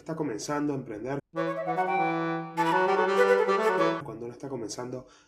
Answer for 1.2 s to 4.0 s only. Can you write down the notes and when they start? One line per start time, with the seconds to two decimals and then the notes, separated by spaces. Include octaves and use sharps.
1.36 E3 C#5
1.47 C#5
1.57 E5
1.66 E3 F#5
1.77 F#3 F#5
1.87 F#3 G5
1.97 E3
2.57 E3 A5
2.65 B5
2.72 F#3 A5
2.87 G3 G5
2.97 F#3 A4
3.07 G3
3.17 B4
3.28 B4
3.38 A4
3.48 G3 G4
3.58 A3
3.63 A4
3.68 F#3
3.78 E3 C#5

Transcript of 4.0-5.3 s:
cuando uno está comenzando